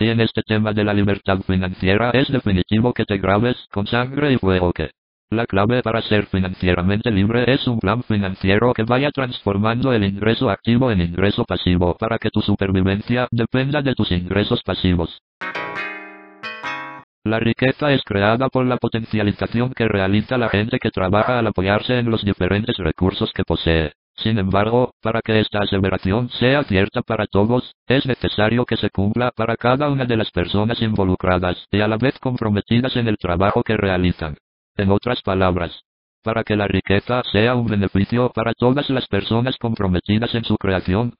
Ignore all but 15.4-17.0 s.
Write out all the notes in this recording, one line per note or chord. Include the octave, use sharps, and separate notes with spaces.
F#3 C4 D#4
A#1 C#3 D#4 E4 B4 G5
G3 D#4 F4 G#4
A3 B4 D#5
C#3 C4 D#4 G#5 A5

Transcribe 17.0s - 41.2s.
La riqueza es creada por la potencialización que realiza la gente que trabaja al apoyarse en los diferentes recursos que posee. Sin embargo, para que esta aseveración sea cierta para todos, es necesario que se cumpla para cada una de las personas involucradas y a la vez comprometidas en el trabajo que realizan. En otras palabras, para que la riqueza sea un beneficio para todas las personas comprometidas en su creación,